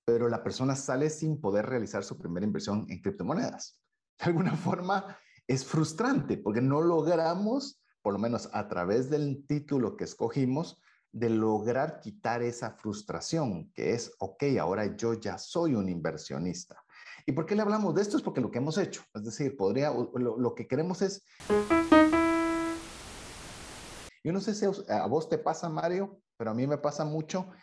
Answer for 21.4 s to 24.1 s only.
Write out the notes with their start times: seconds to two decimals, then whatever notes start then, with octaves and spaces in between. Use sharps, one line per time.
21.50 G#3
21.70 E4
21.92 D#4
22.13 E4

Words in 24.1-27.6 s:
yo no sé si a vos te pasa, Mario, pero a mí me pasa mucho